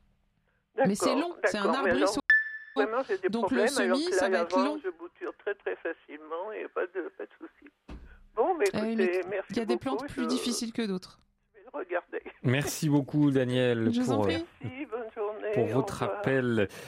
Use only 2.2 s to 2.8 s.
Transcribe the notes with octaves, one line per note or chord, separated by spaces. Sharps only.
A6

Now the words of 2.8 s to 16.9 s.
vraiment, Donc le semis, ça va être long. Je bouture très très facilement et pas de, pas de souci. Bon, mais écoutez, merci Il y a des plantes plus je difficiles que d'autres. Regarder. Merci beaucoup, Daniel, Je vous en pour, prie. Merci, bonne journée. pour votre appel.